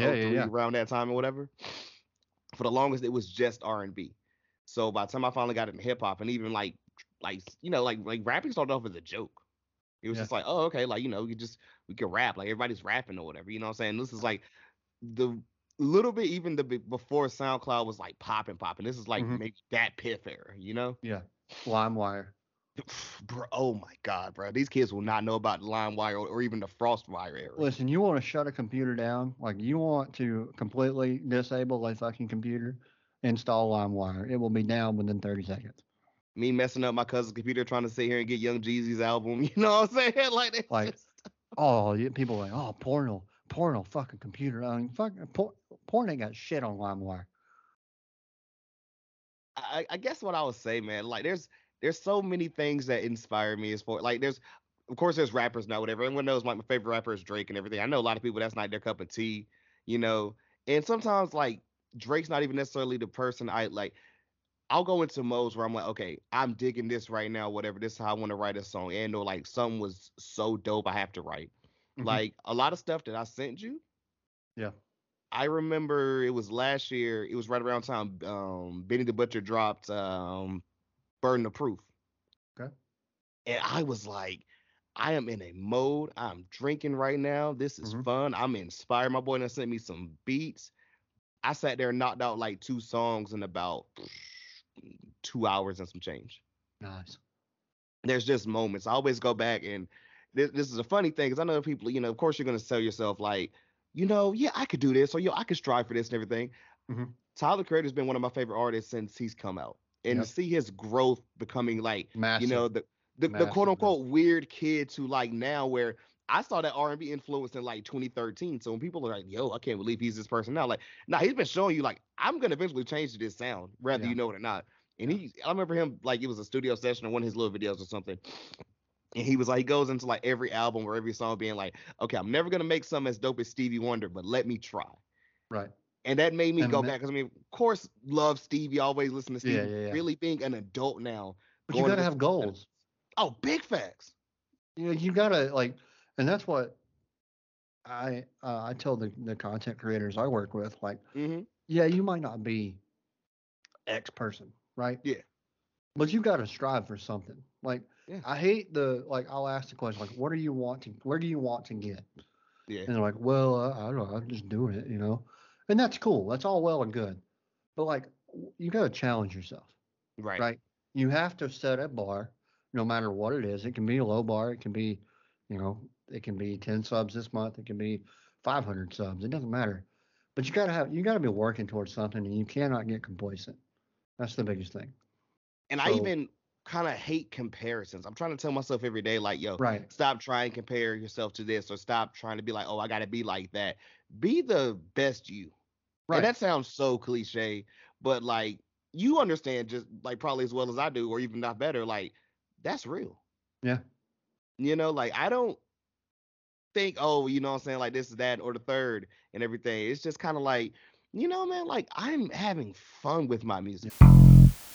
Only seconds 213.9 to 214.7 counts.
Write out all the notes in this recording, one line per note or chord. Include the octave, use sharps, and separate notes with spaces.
F1